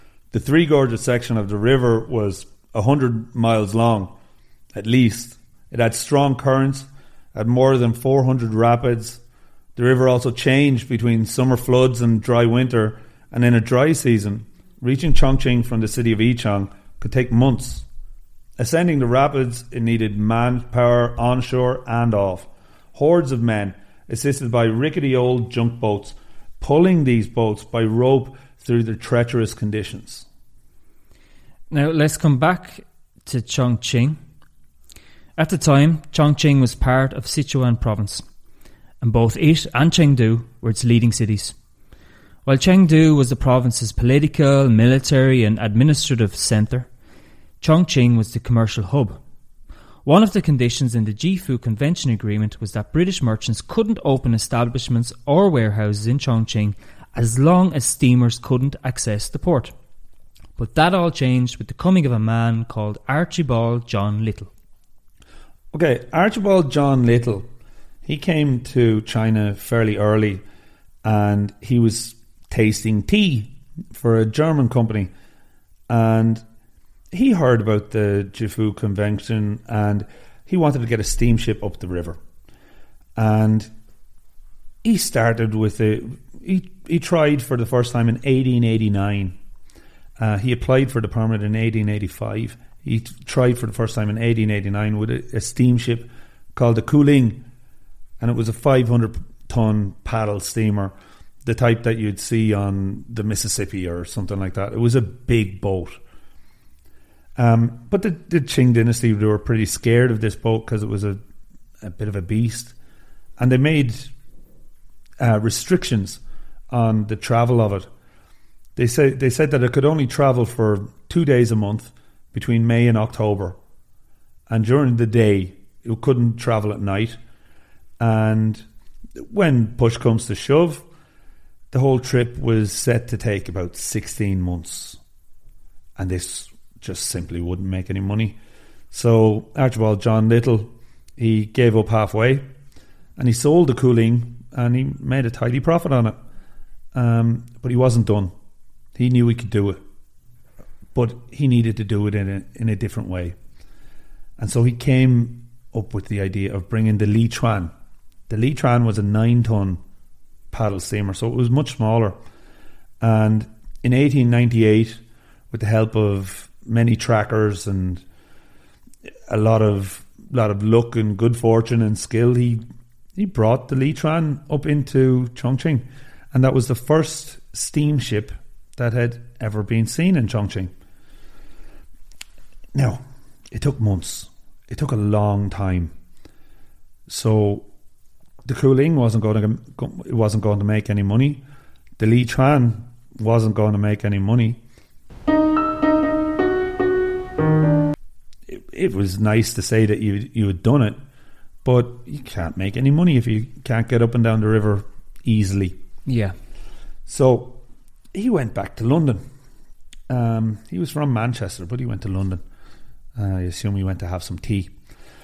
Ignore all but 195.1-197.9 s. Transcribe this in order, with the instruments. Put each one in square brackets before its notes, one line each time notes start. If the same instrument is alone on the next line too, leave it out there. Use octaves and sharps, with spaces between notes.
[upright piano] D#4
E6
D#4
D#4
F#4
F#4
D#3
D4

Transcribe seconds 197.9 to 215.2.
It, it was nice to say that you you had done it, but you can't make any money if you can't get up and down the river easily. Yeah. So he went back to London. Um, he was from Manchester, but he went to London. Uh, I assume he went to have some tea,